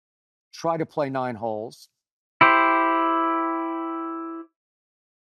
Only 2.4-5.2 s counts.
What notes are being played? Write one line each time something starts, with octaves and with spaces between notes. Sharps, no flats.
E4 G4 C5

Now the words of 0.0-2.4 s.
Try to play nine holes